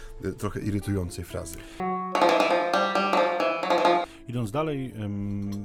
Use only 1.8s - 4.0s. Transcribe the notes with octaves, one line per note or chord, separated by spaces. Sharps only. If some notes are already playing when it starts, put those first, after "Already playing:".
Already playing: F#3
F#3
F3
E3
E3
F3
G3
G3
F#3
F3
E3
F#3
F3
E3
F3